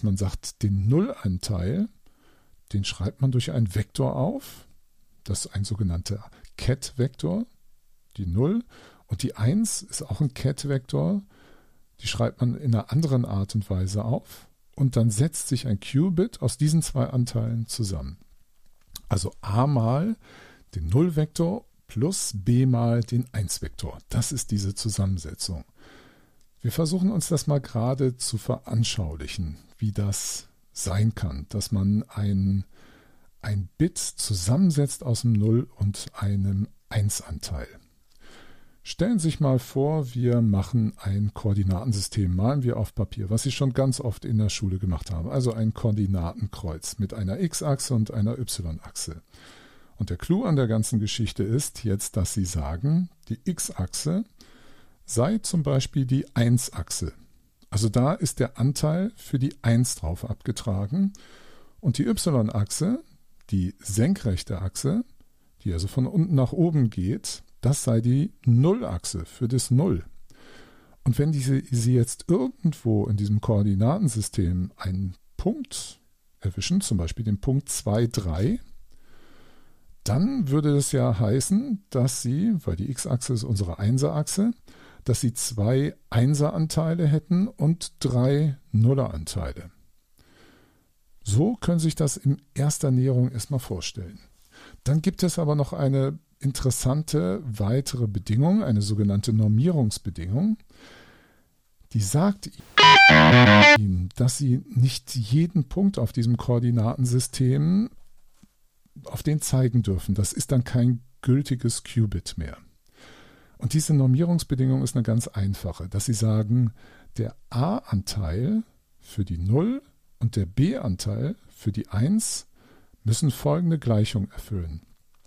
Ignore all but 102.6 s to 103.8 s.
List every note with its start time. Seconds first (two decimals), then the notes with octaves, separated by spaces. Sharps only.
102.79 G#4 B5
102.96 G5
103.09 D#2
103.32 B2
103.46 G#2
103.62 D4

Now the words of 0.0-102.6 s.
man sagt, den Nullanteil, den schreibt man durch einen Vektor auf, das ist ein sogenannter Cat-Vektor, die 0. Und die 1 ist auch ein Cat-Vektor. Die schreibt man in einer anderen Art und Weise auf. Und dann setzt sich ein Qubit aus diesen zwei Anteilen zusammen. Also a mal den Nullvektor plus b mal den 1-Vektor. Das ist diese Zusammensetzung. Wir versuchen uns das mal gerade zu veranschaulichen, wie das sein kann, dass man ein, ein Bit zusammensetzt aus einem 0 und einem 1-Anteil. Stellen Sie sich mal vor, wir machen ein Koordinatensystem, malen wir auf Papier, was ich schon ganz oft in der Schule gemacht habe. Also ein Koordinatenkreuz mit einer x-Achse und einer y-Achse. Und der Clou an der ganzen Geschichte ist jetzt, dass Sie sagen, die x-Achse sei zum Beispiel die 1-Achse. Also da ist der Anteil für die 1 drauf abgetragen. Und die y-Achse, die senkrechte Achse, die also von unten nach oben geht, das sei die Nullachse für das Null. Und wenn diese, Sie jetzt irgendwo in diesem Koordinatensystem einen Punkt erwischen, zum Beispiel den Punkt 2, 3, dann würde das ja heißen, dass Sie, weil die x-Achse ist unsere Einser-Achse, dass Sie zwei Einser-Anteile hätten und drei Nuller-Anteile. So können Sie sich das in erster Näherung erstmal vorstellen. Dann gibt es aber noch eine interessante weitere Bedingung, eine sogenannte Normierungsbedingung, die sagt